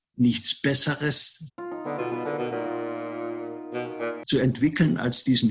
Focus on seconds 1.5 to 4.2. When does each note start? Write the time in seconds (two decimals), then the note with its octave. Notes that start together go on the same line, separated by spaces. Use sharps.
1.58 F4
1.71 D#4
1.85 D3 B3
1.98 B2 F4
2.11 B2 B4
2.25 D3 A#4
2.38 B2 F#4
2.51 A#2 D#4
2.65 F4
3.73 B2
3.86 A#4
3.99 A#2 G#4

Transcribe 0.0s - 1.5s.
nichts Besseres